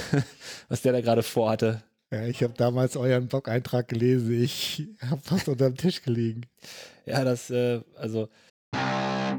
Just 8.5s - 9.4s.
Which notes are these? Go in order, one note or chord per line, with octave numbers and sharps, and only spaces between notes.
C2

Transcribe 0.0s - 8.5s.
was der da gerade vorhatte. Ja, ich habe damals euren Blog-Eintrag gelesen. Ich habe fast unter dem Tisch gelegen. Ja, das, äh, also,